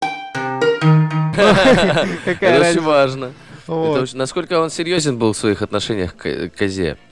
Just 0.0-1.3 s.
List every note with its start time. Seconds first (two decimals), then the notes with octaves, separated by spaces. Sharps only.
0.02 G5
0.35 C3
0.61 A#4
0.81 D#3
1.10 D#3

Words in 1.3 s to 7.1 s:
Это очень важно. Насколько он серьезен был в своих отношениях к к козе?